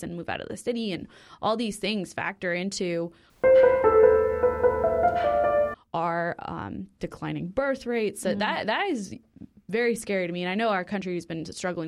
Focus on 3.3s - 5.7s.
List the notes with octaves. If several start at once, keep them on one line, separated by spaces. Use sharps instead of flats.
C5
B4
A4
B4
B4
B4
E5
F5
D5
D5